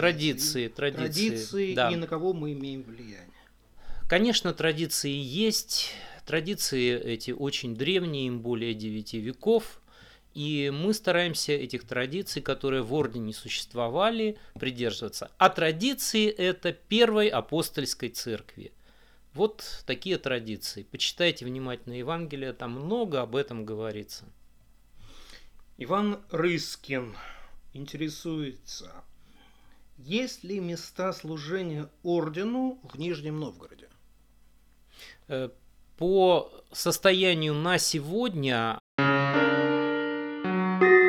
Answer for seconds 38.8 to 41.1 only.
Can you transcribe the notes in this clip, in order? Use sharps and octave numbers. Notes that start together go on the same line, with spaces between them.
C#3
D4 A#4
F#3
F#4 D#6 A6 A#6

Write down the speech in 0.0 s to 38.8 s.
традиции, традиции, традиции да. и на кого мы имеем влияние? Конечно, традиции есть. Традиции эти очень древние, им более 9 веков. И мы стараемся этих традиций, которые в ордене существовали, придерживаться. А традиции это первой апостольской церкви. Вот такие традиции. Почитайте внимательно Евангелие, там много об этом говорится. Иван Рыскин интересуется, есть ли места служения ордену в Нижнем Новгороде? Э, по состоянию на сегодня